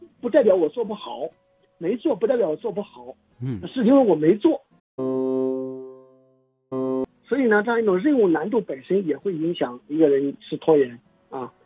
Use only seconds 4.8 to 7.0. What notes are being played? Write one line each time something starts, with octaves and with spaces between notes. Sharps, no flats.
C3
C3